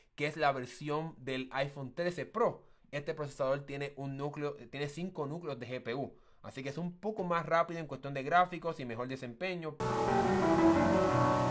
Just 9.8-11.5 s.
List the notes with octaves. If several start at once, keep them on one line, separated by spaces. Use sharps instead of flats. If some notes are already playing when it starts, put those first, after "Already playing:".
Already playing: E1 B2 F#3 A4
E2
F#1 G4
G3 F#4
E3 E4
F#2 E4
F#1 D4
F#3
B2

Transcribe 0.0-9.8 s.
que es la versión del iPhone 13 Pro este procesador tiene un núcleo, tiene 5 núcleos de GPU. Así que es un poco más rápido en cuestión de gráficos y mejor desempeño.